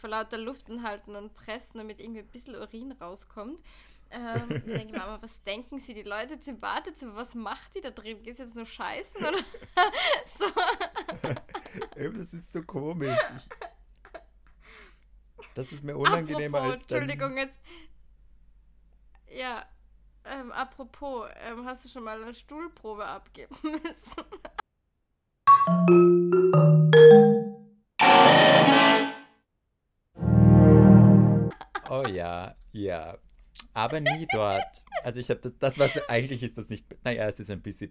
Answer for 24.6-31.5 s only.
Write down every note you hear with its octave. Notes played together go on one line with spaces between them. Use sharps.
C#6
F3
F4
F#4
D#3
A#4
G#3
A#3 C4 C#4 F#4 A#4 A5
E2 A2 C#3 D5 D#5
A3 C#4
D#2 A#2 D#3 F3 G3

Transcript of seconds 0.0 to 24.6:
vor lauter Luften halten und pressen, damit irgendwie ein bisschen Urin rauskommt. Ähm, dann denke ich mir, aber was denken sie, die Leute jetzt im Wartezimmer, was macht die da drin? Geht es jetzt nur scheißen oder so? das ist so komisch. Ich, das ist mir unangenehmer apropos, als dann... Entschuldigung, jetzt... Ja, ähm, apropos, ähm, hast du schon mal eine Stuhlprobe abgeben müssen?